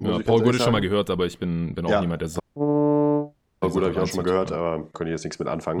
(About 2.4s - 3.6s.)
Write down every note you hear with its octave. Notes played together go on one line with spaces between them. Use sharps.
D3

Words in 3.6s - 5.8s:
Paul Gude habe ich auch schon mal gehört, aber könnte ich jetzt nichts mit anfangen.